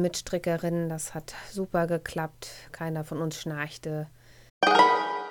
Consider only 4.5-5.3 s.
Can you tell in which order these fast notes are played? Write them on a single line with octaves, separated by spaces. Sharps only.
G5 G#4 F#5 A#4 B5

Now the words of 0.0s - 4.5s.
Mitstrickerinnen. Das hat super geklappt. Keiner von uns schnarchte.